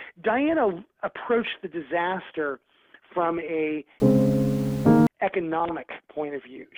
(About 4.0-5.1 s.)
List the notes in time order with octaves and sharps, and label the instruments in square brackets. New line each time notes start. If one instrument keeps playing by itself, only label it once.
[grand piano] C#3 G#3 C4
D#3 A#3 D#4 G#4